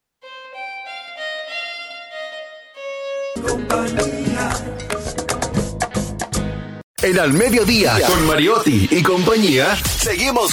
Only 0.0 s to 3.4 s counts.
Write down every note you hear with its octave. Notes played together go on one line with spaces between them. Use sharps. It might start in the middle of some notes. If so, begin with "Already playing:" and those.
C5
G5
F5
D#5
F5
D#5
C#5